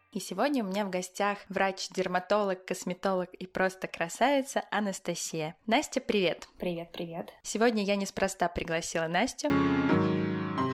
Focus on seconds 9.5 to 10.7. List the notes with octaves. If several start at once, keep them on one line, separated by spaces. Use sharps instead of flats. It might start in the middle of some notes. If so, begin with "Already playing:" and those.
Already playing: F2 C#3 F3 G#3 C#5 C#6
G#2 D#3 F#3
C3 C6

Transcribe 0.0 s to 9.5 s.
И сегодня у меня в гостях врач-дерматолог, косметолог и просто красавица Анастасия. Настя, привет! Привет, привет! Сегодня я неспроста пригласила Настю.